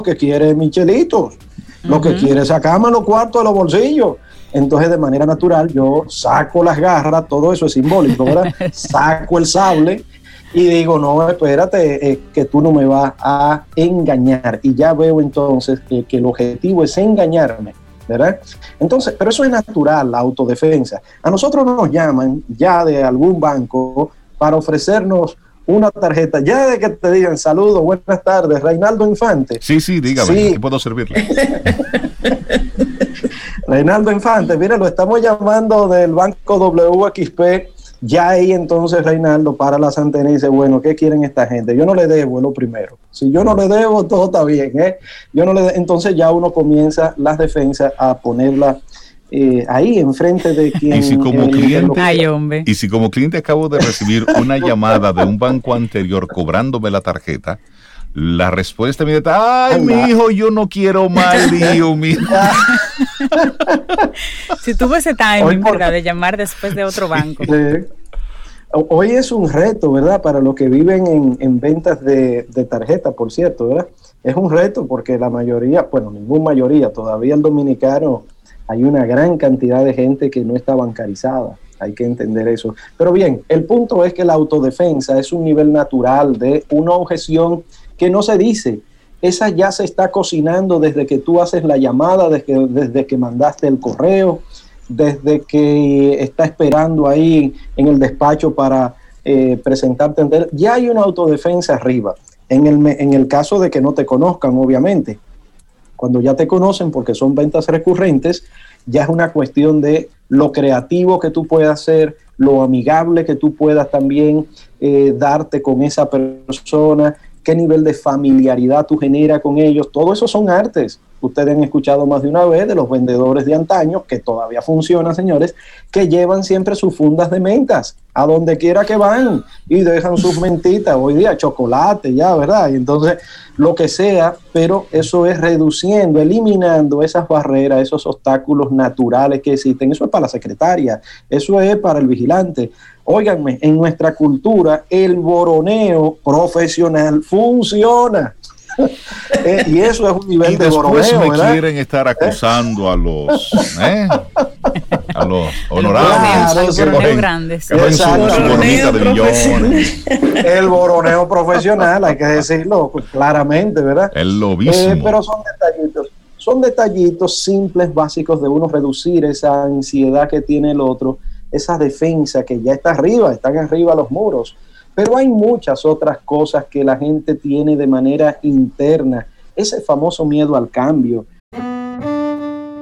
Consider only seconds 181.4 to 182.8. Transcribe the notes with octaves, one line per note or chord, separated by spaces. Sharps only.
B3
D4
D4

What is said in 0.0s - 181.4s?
que quiere es michelitos lo que quiere es sacarme los cuartos de los bolsillos. Entonces, de manera natural, yo saco las garras, todo eso es simbólico, ¿verdad? saco el sable y digo, no, espérate, eh, que tú no me vas a engañar. Y ya veo entonces que, que el objetivo es engañarme. ¿verdad? Entonces, pero eso es natural, la autodefensa. A nosotros nos llaman ya de algún banco para ofrecernos una tarjeta, ya de que te digan saludos, buenas tardes, Reinaldo Infante. Sí, sí, dígame, ¿qué puedo servirle? Reinaldo Infante, mire, lo estamos llamando del banco WXP. Ya ahí entonces Reinaldo para las antenas y dice, bueno, ¿qué quieren esta gente? Yo no le debo, es lo primero. Si yo no le debo, todo está bien. ¿eh? Yo no le entonces ya uno comienza las defensas a ponerla eh, ahí enfrente de quien... Y si como cliente, y si como cliente acabo de recibir una llamada de un banco anterior cobrándome la tarjeta, la respuesta me ay, mi hijo, yo no quiero más lío, mi Si tuvo ese timing, De llamar después de otro banco. Hoy es un reto, ¿verdad? Para los que viven en, ventas de, de tarjeta, por cierto, ¿verdad? Es un reto porque la mayoría, bueno, ninguna mayoría, todavía el dominicano hay una gran cantidad de gente que no está bancarizada. Hay que entender eso. Pero bien, el punto es que la autodefensa es un nivel natural de una objeción que no se dice. Esa ya se está cocinando desde que tú haces la llamada, desde que, desde que mandaste el correo, desde que está esperando ahí en el despacho para eh, presentarte. Ya hay una autodefensa arriba. En el, en el caso de que no te conozcan, obviamente. Cuando ya te conocen porque son ventas recurrentes, ya es una cuestión de lo creativo que tú puedas hacer, lo amigable que tú puedas también eh, darte con esa persona, qué nivel de familiaridad tú generas con ellos. Todo eso son artes ustedes han escuchado más de una vez de los vendedores de antaño, que todavía funcionan, señores, que llevan siempre sus fundas de mentas a donde quiera que van y dejan sus mentitas, hoy día chocolate, ya, ¿verdad? Y entonces, lo que sea, pero eso es reduciendo, eliminando esas barreras, esos obstáculos naturales que existen. Eso es para la secretaria, eso es para el vigilante. Óiganme, en nuestra cultura el boroneo profesional funciona. Eh, y eso es un nivel y de después me quieren estar acusando a los ¿eh? a los honorables el grandes. el boroneo profesional hay que decirlo claramente verdad el lobismo. Eh, pero son detallitos son detallitos simples básicos de uno reducir esa ansiedad que tiene el otro esa defensa que ya está arriba están arriba los muros pero hay muchas otras cosas que la gente tiene de manera interna. Ese famoso miedo al cambio.